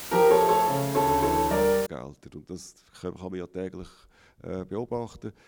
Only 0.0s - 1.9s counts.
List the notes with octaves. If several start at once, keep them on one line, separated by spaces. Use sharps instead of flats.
F3 G4 A#4
A4 C#5
A3
A4 C#5
C#3
D2 A4 C#5
E3 A4 C#5
G3 A#4 D5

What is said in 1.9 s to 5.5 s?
gelten. Und das kann, man ja täglich äh, beobachten.